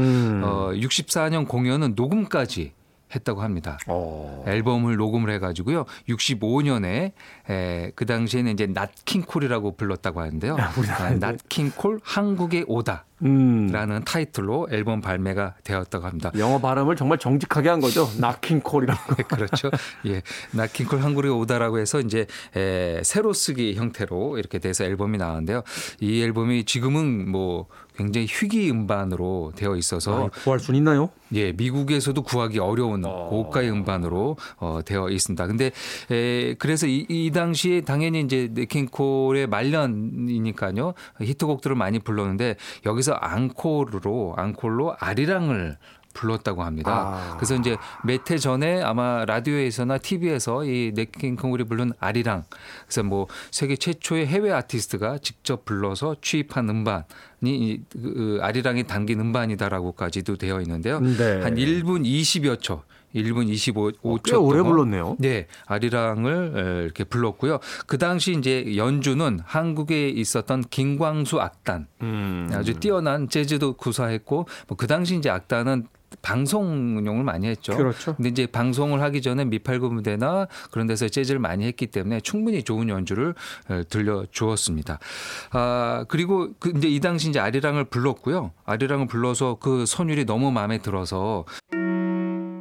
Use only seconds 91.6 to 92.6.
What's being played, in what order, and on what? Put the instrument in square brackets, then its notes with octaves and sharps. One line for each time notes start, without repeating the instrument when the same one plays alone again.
[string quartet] F#3 [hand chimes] E4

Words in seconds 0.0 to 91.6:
음. 어, 64년 공연은 녹음까지 했다고 합니다. 어. 앨범을 녹음을 해가지고요. 65년에 에, 그 당시에는 이제 낫킹콜이라고 불렀다고 하는데요. 낫킹콜 한국에 오다. 음. 라는 타이틀로 앨범 발매가 되었다고 합니다. 영어 발음을 정말 정직하게 한 거죠. 나킹콜이라고. 네, 그렇죠. 예. 나킹콜 한국에 오다라고 해서 이제 에, 새로 쓰기 형태로 이렇게 돼서 앨범이 나왔는데요. 이 앨범이 지금은 뭐 굉장히 희귀 음반으로 되어 있어서 아, 구할 수 있나요? 예, 미국에서도 구하기 어려운 어. 고가의 음반으로 어, 되어 있습니다. 근데 에, 그래서 이, 이 당시에 당연히 이제 네킹콜의 말년이니까요. 히트곡들을 많이 불렀는데 여기서 앙콜로 앙콜로 아리랑을 불렀다고 합니다. 아. 그래서 이제 몇 해 전에 아마 라디오에서나 TV에서 이 네킹콜이 부른 아리랑 그래서 뭐 세계 최초의 해외 아티스트가 직접 불러서 취입한 음반이 이, 그, 아리랑이 담긴 음반이다라고까지도 되어 있는데요. 네. 한 1분 20여 초, 1분 25초 꽤 오래 불렀네요. 네, 아리랑을 에, 이렇게 불렀고요. 그 당시 이제 연주는 한국에 있었던 김광수 악단 음. 아주 뛰어난 재즈도 구사했고 뭐 그 당시 이제 악단은 방송용을 많이 했죠. 그렇죠. 근데 이제 방송을 하기 전에 미팔구 무대나 그런 데서 재즈를 많이 했기 때문에 충분히 좋은 연주를 에, 들려 주었습니다. 아, 그리고 그 이제 이 당시 이제 아리랑을 불렀고요. 아리랑을 불러서 그 선율이 너무 마음에 들어서